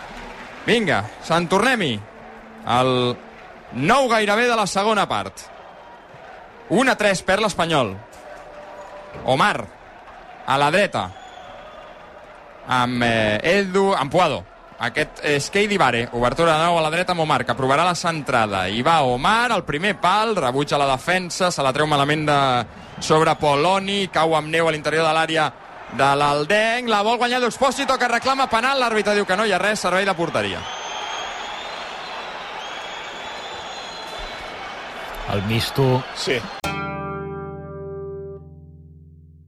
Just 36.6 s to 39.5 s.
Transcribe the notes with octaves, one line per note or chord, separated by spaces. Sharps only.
E2 D3 G3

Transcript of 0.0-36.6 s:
Vinga, se'n tornem-hi. El nou gairebé de la segona part. 1 a 3 per l'Espanyol. Omar, a la dreta amb eh, Edu Ampuado aquest és Keidi Vare, obertura de nou a la dreta amb Omar, que provarà la centrada i va Omar, al primer pal, rebutja la defensa, se la treu malament de sobre Poloni, cau amb neu a l'interior de l'àrea de l'Aldenc, la vol guanyar d'Expósito que reclama penal, l'àrbitre diu que no hi ha res, servei de porteria el misto sí.